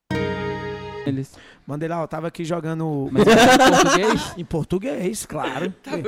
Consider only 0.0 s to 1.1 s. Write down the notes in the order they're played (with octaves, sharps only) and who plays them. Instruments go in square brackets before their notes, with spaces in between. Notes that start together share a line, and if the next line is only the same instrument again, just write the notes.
[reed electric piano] C2 F#2 G6 [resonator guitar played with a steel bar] D#4 A#4 [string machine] G#4 [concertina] A#5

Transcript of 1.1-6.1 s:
eles? Mandei lá, eu tava aqui jogando Mas em português? em português, claro.